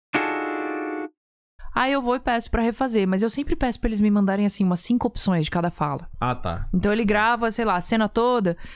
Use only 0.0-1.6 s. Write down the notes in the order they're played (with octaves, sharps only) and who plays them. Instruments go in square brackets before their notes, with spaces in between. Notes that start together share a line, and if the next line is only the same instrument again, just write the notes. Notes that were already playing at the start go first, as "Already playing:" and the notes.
[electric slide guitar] D4 D#4 F4 F#4 G#4 A4